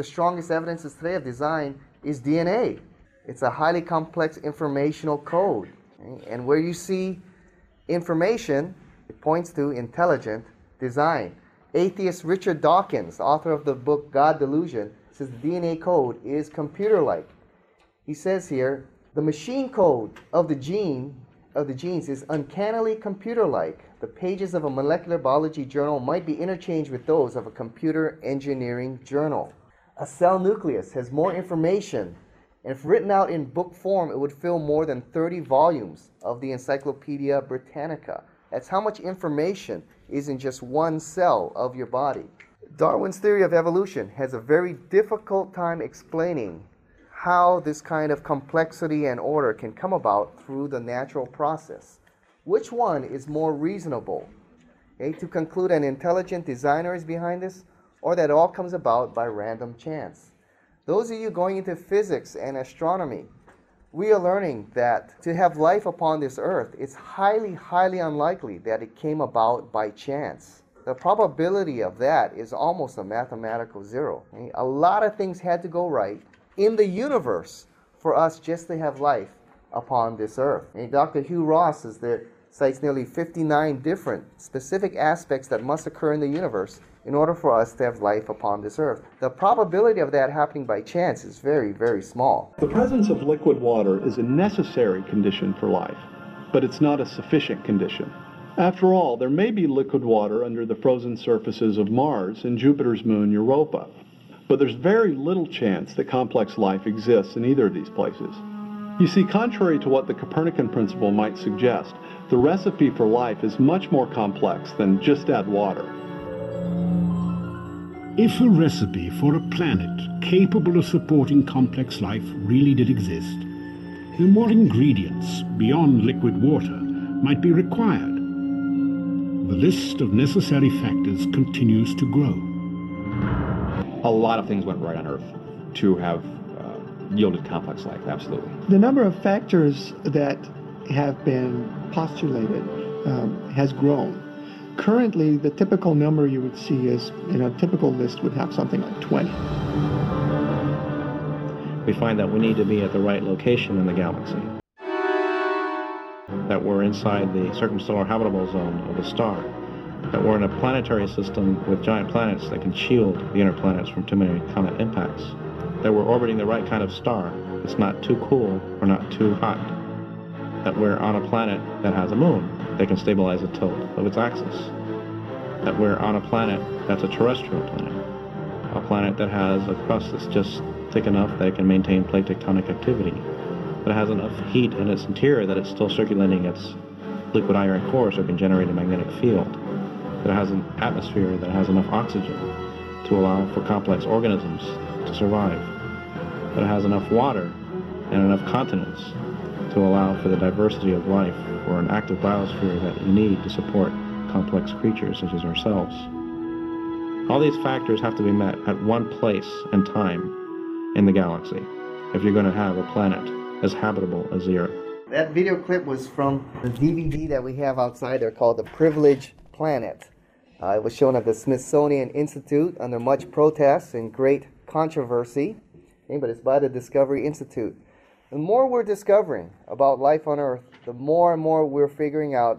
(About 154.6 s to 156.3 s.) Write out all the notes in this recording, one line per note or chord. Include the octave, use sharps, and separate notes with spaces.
D#4 E4 F#4 G4 A5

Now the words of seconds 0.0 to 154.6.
the strongest evidences today of design is DNA. It's a highly complex informational code. Eh, and where you see information, it points to intelligent design. Atheist Richard Dawkins, author of the book God Delusion, says the DNA code is computer like. He says here, the machine code of the gene of the genes is uncannily computer like. The pages of a molecular biology journal might be interchanged with those of a computer engineering journal. A cell nucleus has more information, and if written out in book form, it would fill more than 30 volumes of the Encyclopedia Britannica. That's how much information is in just one cell of your body. Darwin's theory of evolution has a very difficult time explaining how this kind of complexity and order can come about through the natural process. Which one is more reasonable? Okay, to conclude an intelligent designer is behind this, or that all comes about by random chance. Those of you going into physics and astronomy, we are learning that to have life upon this earth, it's highly, highly unlikely that it came about by chance. The probability of that is almost a mathematical zero. A lot of things had to go right in the universe for us just to have life upon this earth. And Dr. Hugh Ross is there, cites nearly 59 different specific aspects that must occur in the universe in order for us to have life upon this earth. The probability of that happening by chance is very, very small. The presence of liquid water is a necessary condition for life, but it's not a sufficient condition. After all, there may be liquid water under the frozen surfaces of Mars and Jupiter's moon Europa, but there's very little chance that complex life exists in either of these places. You see, contrary to what the Copernican principle might suggest, the recipe for life is much more complex than just add water. If a recipe for a planet capable of supporting complex life really did exist, then what ingredients beyond liquid water might be required? The list of necessary factors continues to grow. A lot of things went right on Earth to have uh, yielded complex life, absolutely. The number of factors that have been postulated um, has grown. Currently, the typical number you would see is, in a typical list, would have something like 20. We find that we need to be at the right location in the galaxy,